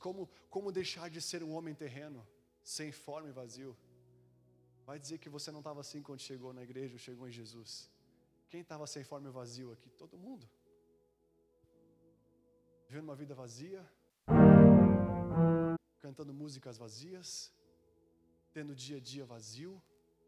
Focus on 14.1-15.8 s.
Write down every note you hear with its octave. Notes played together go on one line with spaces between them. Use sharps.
G#1 F#2 D#3 G3 A#3
F3
E3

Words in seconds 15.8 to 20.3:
cantando músicas vazias, tendo dia a dia vazio,